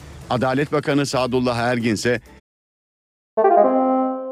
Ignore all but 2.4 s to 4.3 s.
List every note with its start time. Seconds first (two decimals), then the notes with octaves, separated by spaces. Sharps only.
3.37 A3
3.44 G4
3.50 F4
3.57 G#3
3.64 C4